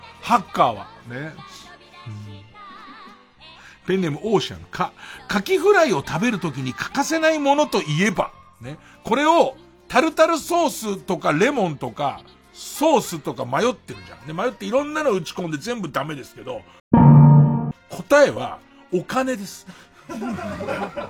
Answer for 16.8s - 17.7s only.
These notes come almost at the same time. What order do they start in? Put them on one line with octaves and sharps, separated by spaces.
A#3 F3 D3